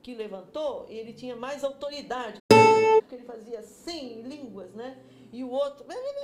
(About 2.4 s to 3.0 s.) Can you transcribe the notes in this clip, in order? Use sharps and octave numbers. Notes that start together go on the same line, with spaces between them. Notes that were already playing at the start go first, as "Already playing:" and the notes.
A4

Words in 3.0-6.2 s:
porque ele fazia assim, línguas, né? E o outro,